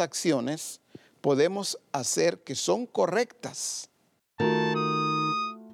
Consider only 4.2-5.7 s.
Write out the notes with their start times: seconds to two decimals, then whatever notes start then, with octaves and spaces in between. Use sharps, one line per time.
4.40 D#3 A3 F4 F#4 A5
4.76 D#6